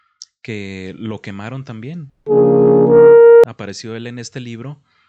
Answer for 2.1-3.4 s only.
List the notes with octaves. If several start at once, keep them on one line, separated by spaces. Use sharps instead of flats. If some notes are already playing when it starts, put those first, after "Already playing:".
C#3 F3 A#3 D4 G#4
A#4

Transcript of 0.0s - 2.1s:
que lo quemaron también.